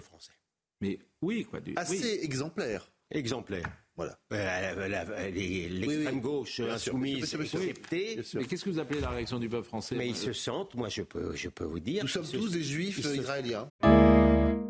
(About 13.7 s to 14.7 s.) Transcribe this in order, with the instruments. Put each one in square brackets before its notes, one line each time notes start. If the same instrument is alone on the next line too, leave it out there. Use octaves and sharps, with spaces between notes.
[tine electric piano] D2 D5 [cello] G#3 A#3 [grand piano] E4 G#4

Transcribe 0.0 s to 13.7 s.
français. Mais oui, quoi. Assez exemplaire. Exemplaire. Voilà. Euh, l'extrême gauche insoumise acceptée. Mais qu'est-ce que vous appelez la réaction du peuple français Mais ils se sentent, moi je peux, je peux vous dire. Nous sommes tous des juifs israéliens.